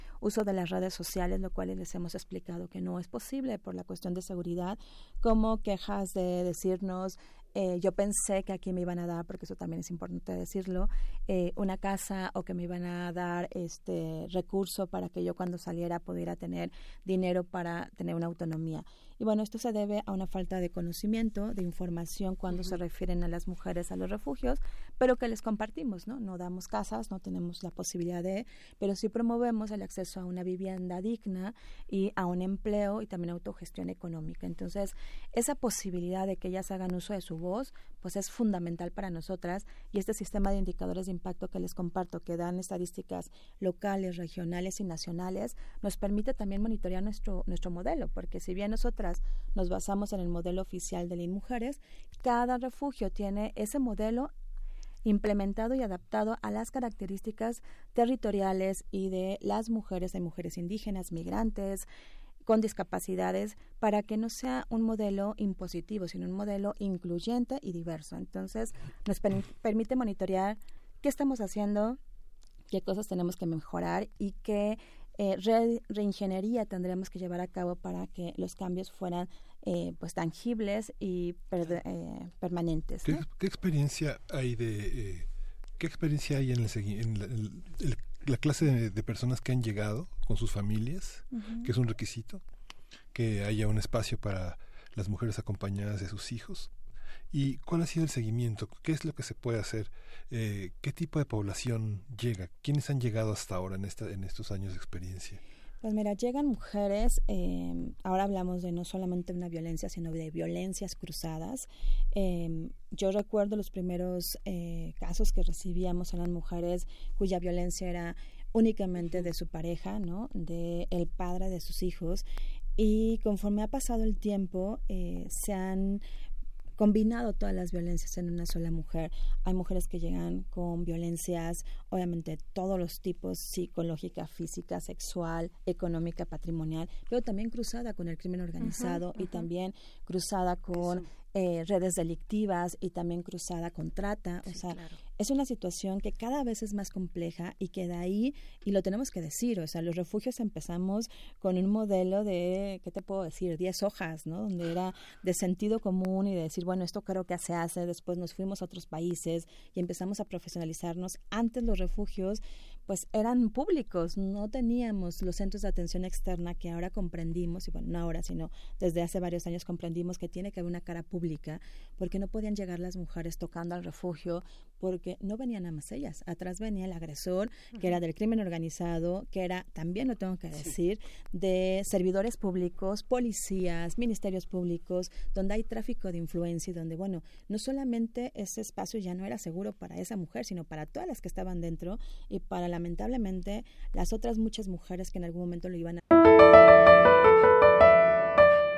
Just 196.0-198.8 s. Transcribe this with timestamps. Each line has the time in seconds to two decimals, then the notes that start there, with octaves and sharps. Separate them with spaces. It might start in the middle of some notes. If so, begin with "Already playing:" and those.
196.11 E4
196.25 A4
196.39 D5
196.53 E5
196.68 D5
196.87 D5
197.05 B4
197.24 A4
197.43 B4
197.62 D5
197.81 E5
198.38 D5